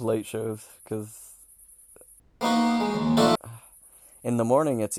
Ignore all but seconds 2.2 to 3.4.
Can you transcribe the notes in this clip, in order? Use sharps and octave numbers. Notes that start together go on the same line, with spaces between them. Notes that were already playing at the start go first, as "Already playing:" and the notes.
A#3 B3 D#4 F#4
G#3
D#2
A3 D4 D#4 F4 F#4 A4